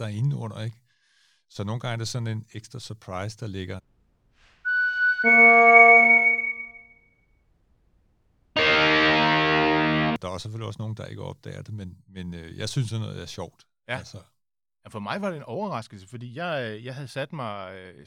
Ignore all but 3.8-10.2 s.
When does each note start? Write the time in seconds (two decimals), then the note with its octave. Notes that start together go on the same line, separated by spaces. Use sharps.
4.65 F#6
5.25 A#3 C#7
8.57 A#3 D#4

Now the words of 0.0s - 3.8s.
er inde under, ikke? Så nogle gange er det sådan en ekstra surprise, der ligger.